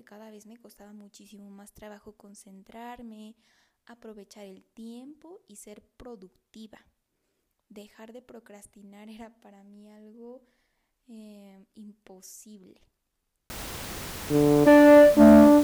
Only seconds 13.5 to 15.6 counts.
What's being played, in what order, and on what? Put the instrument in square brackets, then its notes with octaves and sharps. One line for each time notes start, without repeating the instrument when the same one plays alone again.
[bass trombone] D3
[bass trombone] D4 [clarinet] D5
[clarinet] A3 [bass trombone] D4